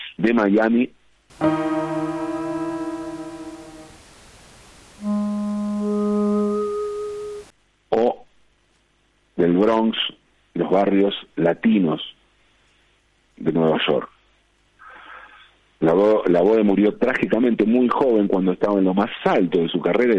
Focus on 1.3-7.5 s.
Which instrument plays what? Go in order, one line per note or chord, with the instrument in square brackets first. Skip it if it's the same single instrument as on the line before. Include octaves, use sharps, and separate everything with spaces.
[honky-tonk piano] D#3 D#4 [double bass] E4
[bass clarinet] G#3
[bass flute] G#4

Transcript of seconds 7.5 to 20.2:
o del Bronx, los barrios latinos de Nueva York. La, la murió trágicamente muy joven cuando estaba en lo más alto de su carrera y